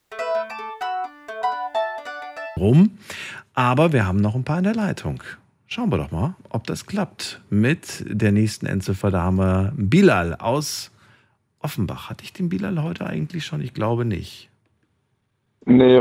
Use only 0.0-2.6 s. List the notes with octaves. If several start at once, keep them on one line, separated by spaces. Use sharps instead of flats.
A3
B4 E5
A3
A5 D6
A4
F#4 B5 E6
D4
A3
F#5 B5
D4
F#4 E5 A5
D4
D5 F#5
D4
E5 A5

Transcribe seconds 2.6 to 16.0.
rum. Aber wir haben noch ein paar in der Leitung. Schauen wir doch mal, ob das klappt mit der nächsten Endzifferdame Bilal aus Offenbach. Hatte ich den Bilal heute eigentlich schon? Ich glaube nicht. Nee,